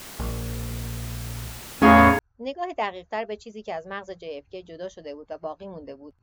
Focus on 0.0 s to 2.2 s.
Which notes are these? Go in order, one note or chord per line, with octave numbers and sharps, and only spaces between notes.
A#1
E2 A2 D#3 C#4 G#4 C#5 F5